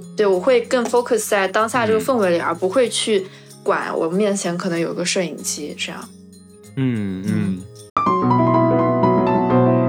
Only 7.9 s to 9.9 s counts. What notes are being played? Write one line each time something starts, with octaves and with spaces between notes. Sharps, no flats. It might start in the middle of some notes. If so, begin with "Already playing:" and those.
D6
F#3 C6
B2
B5
E4
C6
E4 B5
B3
C6
E4
F#3 B5
F#3
A5
F#3
B2 C5
E4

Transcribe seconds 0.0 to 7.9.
对我会更 focus 在当下这个氛围里，而不会去 管我面前可能有个摄影机这样。嗯嗯。